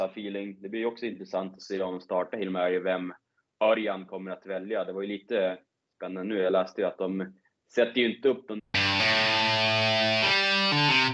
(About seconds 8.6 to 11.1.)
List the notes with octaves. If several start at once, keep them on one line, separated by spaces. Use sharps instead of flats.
G2
A2
G3
D3
C3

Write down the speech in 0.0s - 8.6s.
feeling. Det blir också intressant att se om de startar Hilmari, vem Örjan kommer att välja. Det var ju lite spännande nu. Jag läste ju att de sätter ju inte upp någon